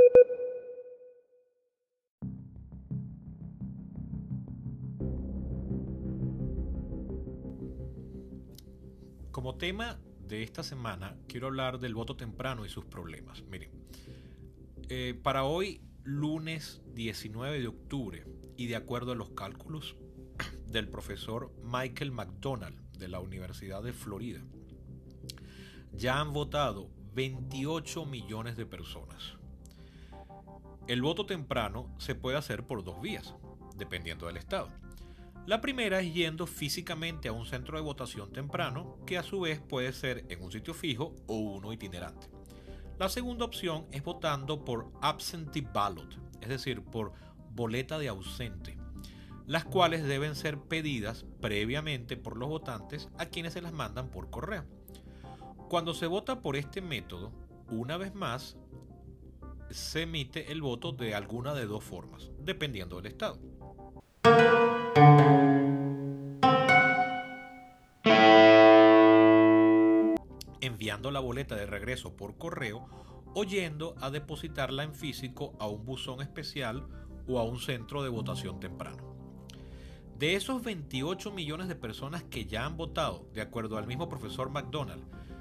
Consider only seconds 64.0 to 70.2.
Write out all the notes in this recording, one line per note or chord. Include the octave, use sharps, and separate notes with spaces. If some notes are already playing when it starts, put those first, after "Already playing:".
A#3
B4
D3
C#3
C4
F#5
A3 E4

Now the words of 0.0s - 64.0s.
Como tema de esta semana, quiero hablar del voto temprano y sus problemas. Miren, eh, para hoy, lunes 19 de octubre, y de acuerdo a los cálculos del profesor Michael McDonald de la Universidad de Florida, ya han votado 28 millones de personas. El voto temprano se puede hacer por dos vías, dependiendo del estado. La primera es yendo físicamente a un centro de votación temprano, que a su vez puede ser en un sitio fijo o uno itinerante. La segunda opción es votando por absentee ballot, es decir, por boleta de ausente, las cuales deben ser pedidas previamente por los votantes a quienes se las mandan por correo. Cuando se vota por este método, una vez más, se emite el voto de alguna de dos formas, dependiendo del estado